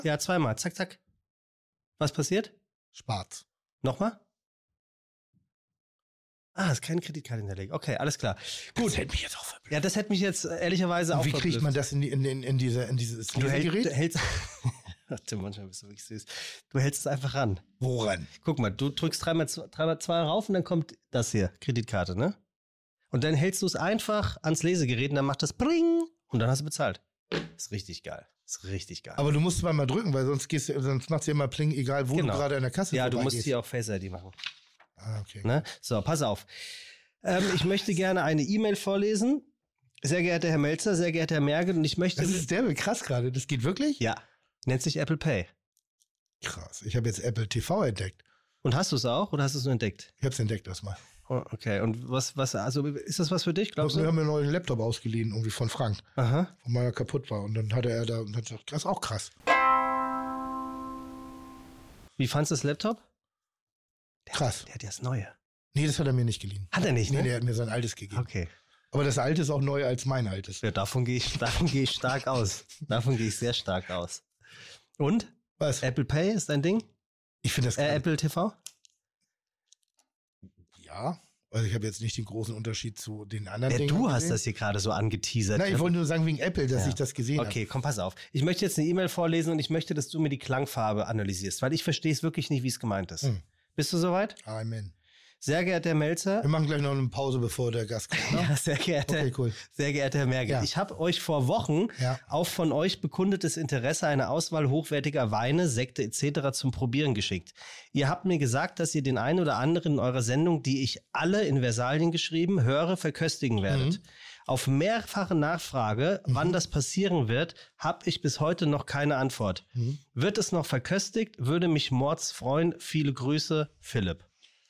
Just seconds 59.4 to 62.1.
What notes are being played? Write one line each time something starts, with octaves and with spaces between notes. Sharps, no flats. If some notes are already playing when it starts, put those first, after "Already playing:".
C4 D#4 E4 C5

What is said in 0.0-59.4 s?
Ja, zweimal. Zack, zack. Was passiert? Schwarz. Nochmal? Ah, ist keine Kreditkarte hinterlegt. Okay, alles klar. Gut. Das hätte mich jetzt auch verblüfft. Ja, das hätte mich jetzt äh, ehrlicherweise auch Wie kriegt man verblüfft. das in, die, in, in, in, diese, in dieses Du, hält, Lesegerät? du hältst. Ach, Tim, manchmal bist du wirklich süß. Du hältst es einfach ran. Woran? Guck mal, du drückst dreimal, dreimal zwei rauf und dann kommt das hier, Kreditkarte, ne? Und dann hältst du es einfach ans Lesegerät und dann macht das Bring und dann hast du bezahlt. Ist richtig geil. Ist richtig geil. Aber du musst zweimal drücken, weil sonst gehst du, sonst macht's ja immer Pling, egal wo Genau. du gerade an der Kasse ja, du musst vorbeigehst. hier auch Face ID machen. Ah, okay. Ne? So, pass auf. Ähm, ich möchte gerne eine E-Mail vorlesen. Sehr geehrter Herr Melzer, sehr geehrter Herr Merget, und ich möchte. Das ist derbe krass gerade. Das geht wirklich? ja, nennt sich Apple Pay. Krass. Ich habe jetzt Apple TV entdeckt. Und hast du es auch oder hast du es nur entdeckt? Ich habe es entdeckt erstmal. Oh, okay, und was, was, also ist das was für dich, glaubst Wir du? haben mir einen neuen Laptop ausgeliehen, irgendwie von Frank, Aha. wo meiner kaputt war. Und dann hatte er da, und hat gesagt, das ist auch krass.